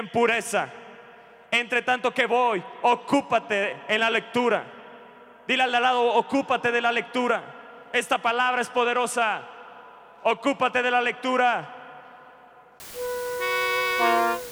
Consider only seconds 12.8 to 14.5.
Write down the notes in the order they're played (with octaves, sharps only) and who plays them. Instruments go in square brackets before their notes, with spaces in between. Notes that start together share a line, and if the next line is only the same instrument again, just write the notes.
[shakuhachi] B4
[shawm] F#4
[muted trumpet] A#3 [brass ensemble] F4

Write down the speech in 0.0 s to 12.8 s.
en pureza. Entre tanto que voy, ocúpate en la lectura Dile al lado, ocúpate de la lectura. Esta palabra es poderosa. Ocúpate de la lectura.